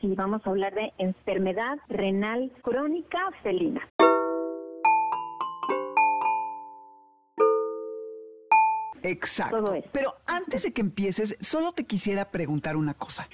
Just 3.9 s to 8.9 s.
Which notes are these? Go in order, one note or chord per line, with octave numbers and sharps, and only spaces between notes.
E4 G4 B4 E5
A5
B5
C6
C6
D4 G4 C5 B5
A5
B5
A5
E4 A4 C5
A5